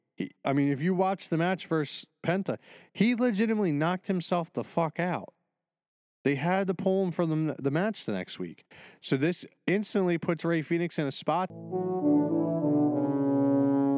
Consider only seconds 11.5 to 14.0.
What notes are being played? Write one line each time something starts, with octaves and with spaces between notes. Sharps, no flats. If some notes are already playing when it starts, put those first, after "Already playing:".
Already playing: A2 E3
F#3 F#4
A2 D3 E3 D4
E3 E4
B2 D3 D4
C#3 C#4
B2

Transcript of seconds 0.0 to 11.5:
He, I mean, if you watch the match versus Penta, he legitimately knocked himself the fuck out. They had to pull him from the, the match the next week. So this instantly puts Rey Fénix in a spot